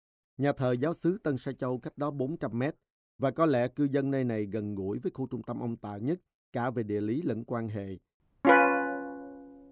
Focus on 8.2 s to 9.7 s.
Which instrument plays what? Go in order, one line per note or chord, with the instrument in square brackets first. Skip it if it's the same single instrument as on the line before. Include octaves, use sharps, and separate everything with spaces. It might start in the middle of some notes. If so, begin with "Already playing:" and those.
[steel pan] C#4 F4 B4